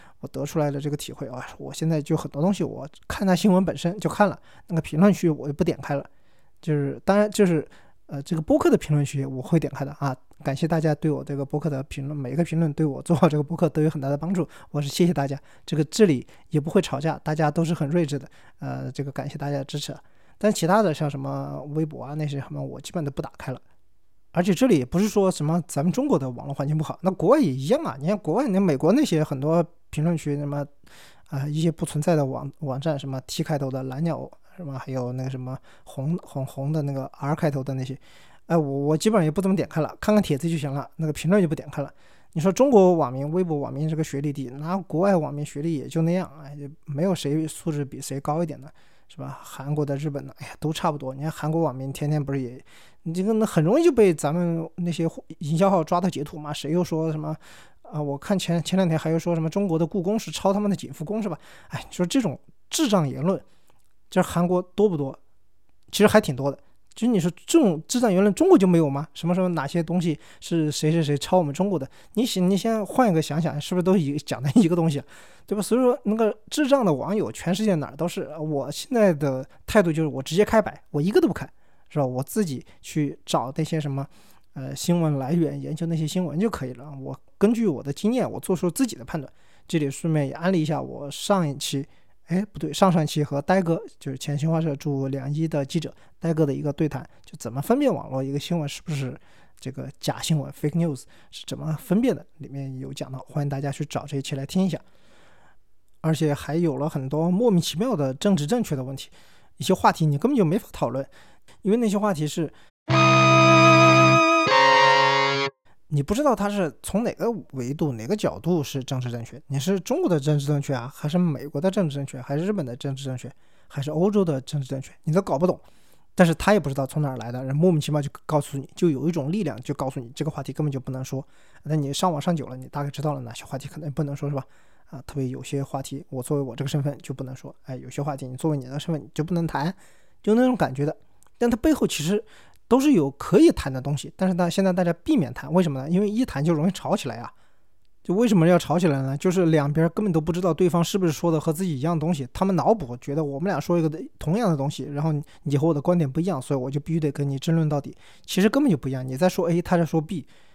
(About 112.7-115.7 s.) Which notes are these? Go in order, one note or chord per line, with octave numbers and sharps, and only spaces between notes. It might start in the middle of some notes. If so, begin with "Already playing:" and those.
C2 E4 D#6
G#4 C5 C#5 A#5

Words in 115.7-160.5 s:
你不知道它是从哪个维度、哪个角度是政治正确。你是中国的政治正确啊，还是美国的政治正确，还是日本的政治正确？还是欧洲的政治正确，你都搞不懂，但是他也不知道从哪儿来的，人莫名其妙就告诉你，就有一种力量就告诉你这个话题根本就不能说。那你上网上久了，你大概知道了哪些话题可能不能说，是吧？啊，特别有些话题，我作为我这个身份就不能说。哎，有些话题你作为你的身份你就不能谈，就那种感觉的。但它背后其实都是有可以谈的东西，但是呢，现在大家避免谈，为什么呢？因为一谈就容易吵起来啊。就为什么要吵起来呢？就是两边根本都不知道对方是不是说的和自己一样东西，他们脑补觉得我们俩说一个同样的东西，然后你和我的观点不一样，所以我就必须得跟你争论到底。其实根本就不一样，你在说 A，他在说 B，